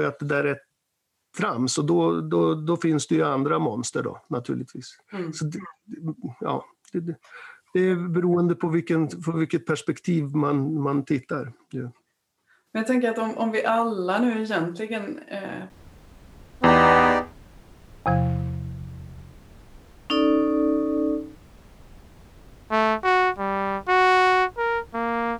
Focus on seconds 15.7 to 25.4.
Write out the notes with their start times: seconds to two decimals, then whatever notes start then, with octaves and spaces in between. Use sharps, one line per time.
16.64 E2 B3 D#4 G4 D5
18.06 E2 C3 F3
20.10 C#4 D#4 A4 D5
22.71 A3
23.03 F#4
23.39 G3
23.89 F#4
24.58 A#4
24.94 A#3